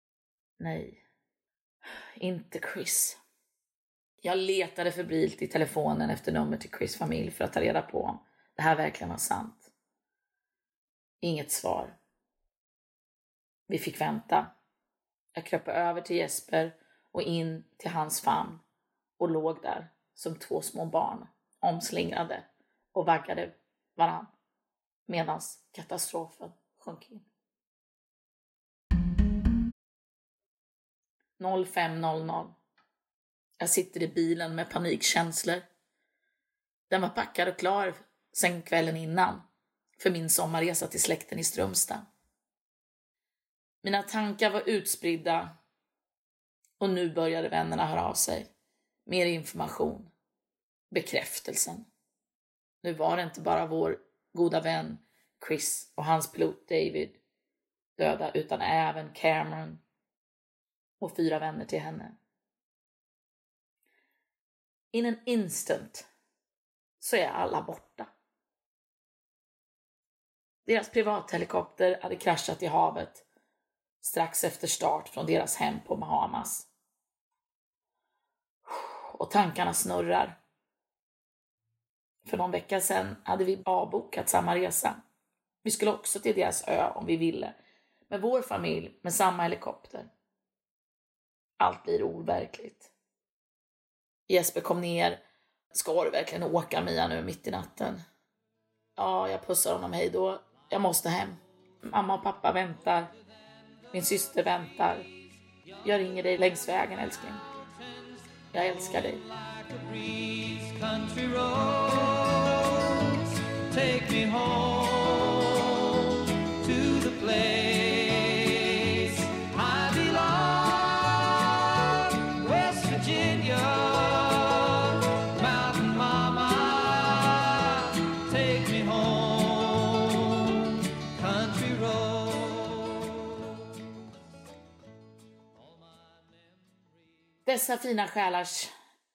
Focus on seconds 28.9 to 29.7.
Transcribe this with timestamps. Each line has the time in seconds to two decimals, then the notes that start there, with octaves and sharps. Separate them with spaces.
28.91 F3
29.18 G#3
29.45 A#3